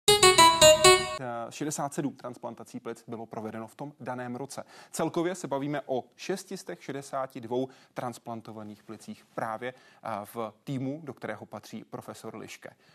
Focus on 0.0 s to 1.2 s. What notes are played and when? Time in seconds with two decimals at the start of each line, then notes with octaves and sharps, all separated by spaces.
0.08 G#4
0.23 F#4
0.38 E4
0.62 D#4
0.85 F#4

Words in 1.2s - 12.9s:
67 transplantací plic bylo provedeno v tom daném roce. Celkově se bavíme o 662 transplantovaných plicích právě v týmu, do kterého patří profesor Liške.